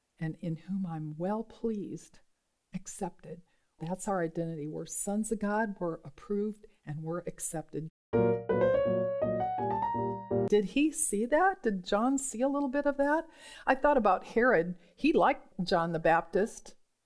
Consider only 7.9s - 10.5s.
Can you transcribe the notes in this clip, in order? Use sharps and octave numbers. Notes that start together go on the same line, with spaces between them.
A#2 F#3 A#4
A#2 F#3 B4
C5
C#5
A#2 F#3
A#2 F#3 D#5
F#5
A#2 G3 G#5
A5
A#5
A#2 G3
A#2 G3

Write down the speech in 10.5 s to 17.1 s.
Did he see that? Did John see a little bit of that? I thought about Herod. He liked John the Baptist,